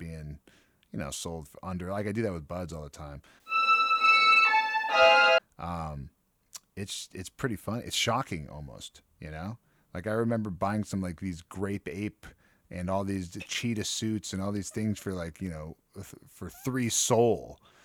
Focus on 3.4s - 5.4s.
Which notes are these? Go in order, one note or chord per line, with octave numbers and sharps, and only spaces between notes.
E6
E6 C#7
A5
C5 E5 G#5 D#6 F6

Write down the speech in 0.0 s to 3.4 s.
being, you know, sold under, like I do that with buds all the time.